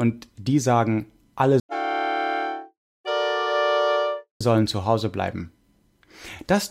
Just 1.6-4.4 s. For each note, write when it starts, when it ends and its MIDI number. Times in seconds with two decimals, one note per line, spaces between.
1.71 2.63 62
1.71 2.63 64
1.71 2.63 66
1.71 2.63 69
1.71 2.63 77
1.71 2.63 79
3.07 4.17 66
3.07 4.17 69
3.07 4.17 70
3.07 4.17 74